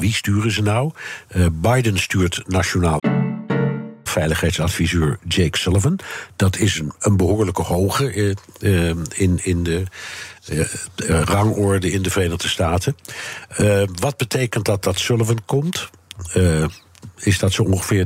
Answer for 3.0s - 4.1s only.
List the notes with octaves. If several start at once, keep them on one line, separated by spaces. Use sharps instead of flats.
C#3 F#3 A3 D4 A4
C#3 F#3 A3 D4 A#4